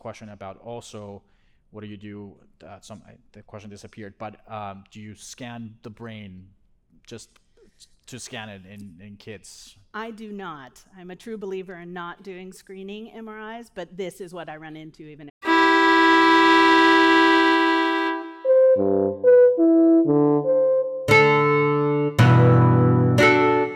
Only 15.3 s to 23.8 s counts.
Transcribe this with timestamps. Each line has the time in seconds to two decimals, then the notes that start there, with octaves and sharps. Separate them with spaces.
15.47 E4 G4
18.45 C5
18.77 G2
19.24 B4
19.58 E4
20.06 D3
20.45 C5
21.08 D3 A4
22.18 G2 B2 E3
23.18 D4 F#4 A4